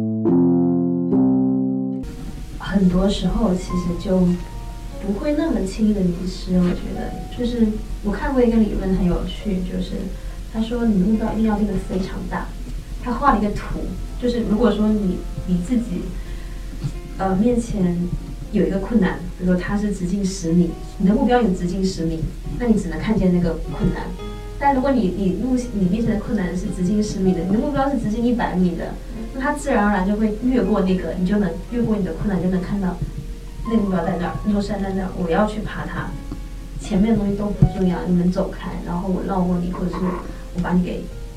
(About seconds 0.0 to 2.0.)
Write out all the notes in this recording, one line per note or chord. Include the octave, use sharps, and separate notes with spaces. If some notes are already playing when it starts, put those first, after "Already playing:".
Already playing: A2
C3 F3 C4 F4
C3 G3 C4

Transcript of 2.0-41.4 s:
很多时候其实就不会那么轻易的迷失。我觉得就是我看过一个理论很有趣，就是他说你目标一定要定的非常大。他画了一个图，就是如果说你你自己，呃，面前有一个困难，比如说它是直径十米，你的目标有直径十米，那你只能看见那个困难。但如果你你目你面前的困难是直径十米的，你的目标是直径一百米的，那它自然而然就会越过那个，你就能越过你的困难，就能看到那个目标在那儿，那座山在那儿，我要去爬它。前面的东西都不重要，你们走开，然后我绕过你，或者是我把你给。